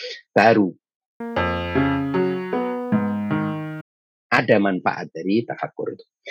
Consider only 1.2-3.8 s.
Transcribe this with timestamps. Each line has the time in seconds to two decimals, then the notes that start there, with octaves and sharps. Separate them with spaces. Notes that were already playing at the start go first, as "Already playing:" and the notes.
Already playing: A#3
1.36 F2
1.75 C#3
2.14 F#3
2.53 B3
2.92 G#2
3.31 D#3